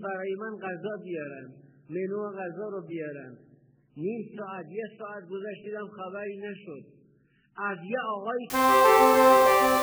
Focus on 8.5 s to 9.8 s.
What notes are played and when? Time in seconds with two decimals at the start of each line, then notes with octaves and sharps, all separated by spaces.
8.53 C4 C5
8.68 G4
8.84 G4 A4
8.99 C4
9.14 C4 C5
9.30 G4
9.45 G4 D5
9.60 C4